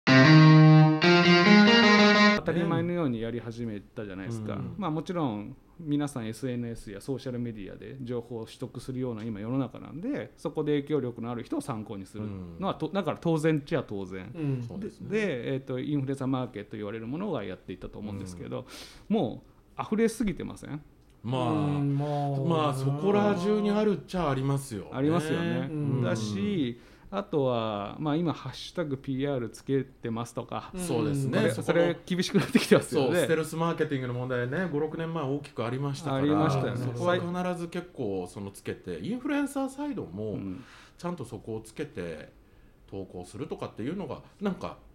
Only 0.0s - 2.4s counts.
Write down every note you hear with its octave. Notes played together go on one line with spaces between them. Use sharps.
C3
D#3
F3
F3
G#3
A#3
G#3
G#3
G#3